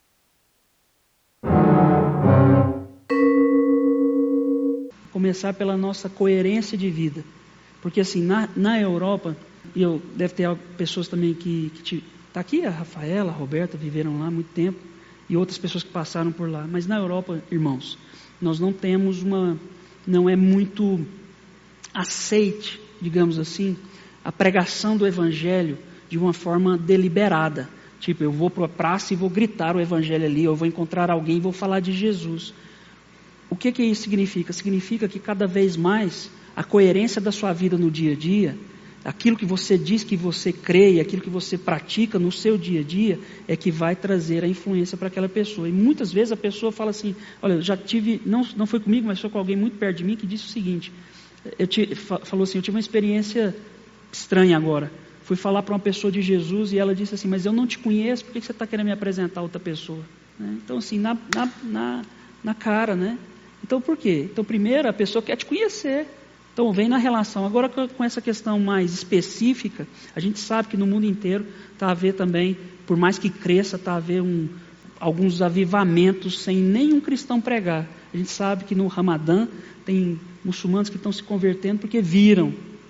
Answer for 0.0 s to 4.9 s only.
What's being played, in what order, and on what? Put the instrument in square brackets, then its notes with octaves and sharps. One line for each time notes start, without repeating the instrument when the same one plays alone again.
[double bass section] F2 D3 D#3 F#3 G#3
G2 C3 C4 C#4
[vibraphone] C#4 A#4 B4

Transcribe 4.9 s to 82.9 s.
começar pela nossa coerência de vida. Porque assim, na, na Europa, e eu deve ter pessoas também que, tá aqui a Rafaela, a Roberta viveram lá muito tempo e outras pessoas que passaram por lá. Mas na Europa, irmãos, nós não temos uma, não é muito aceite, digamos assim, a pregação do Evangelho de uma forma deliberada. Tipo, eu vou para a praça e vou gritar o Evangelho ali, eu vou encontrar alguém e vou falar de Jesus. O que, que isso significa? Significa que cada vez mais a coerência da sua vida no dia a dia aquilo que você diz que você crê aquilo que você pratica no seu dia a dia é que vai trazer a influência para aquela pessoa. E muitas vezes a pessoa fala assim: Olha, eu já tive, não, não foi comigo, mas foi com alguém muito perto de mim que disse o seguinte: eu te, falou assim, eu tive uma experiência estranha agora. Fui falar para uma pessoa de Jesus e ela disse assim: Mas eu não te conheço, por que você está querendo me apresentar a outra pessoa? Né? Então, assim, na, na, na, na cara, né? Então, por quê? Então, primeiro, a pessoa quer te conhecer. Então, vem na relação. Agora, com essa questão mais específica, a gente sabe que no mundo inteiro está a ver também, por mais que cresça, está a ver um, alguns avivamentos sem nenhum cristão pregar. A gente sabe que no Ramadã tem muçulmanos que estão se convertendo porque viram